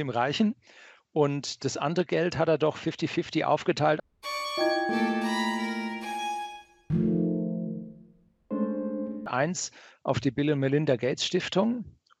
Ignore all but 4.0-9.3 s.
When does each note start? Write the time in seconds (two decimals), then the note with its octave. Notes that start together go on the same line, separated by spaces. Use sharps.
4.23 D5 C#6
4.57 E4 F4 D#5 G5 G#6
4.89 A3 A#3 G4 A4
5.21 A#5 B5
5.58 A#4
6.01 G#5
6.90 D#3 F3 A3
8.51 G#3 A3 C#4 D4 C5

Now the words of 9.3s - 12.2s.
Eins auf die Bill und Melinda Gates Stiftung